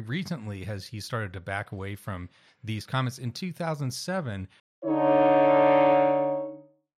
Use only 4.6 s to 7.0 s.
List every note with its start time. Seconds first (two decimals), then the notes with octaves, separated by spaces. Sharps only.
4.84 D3 D#4 C#5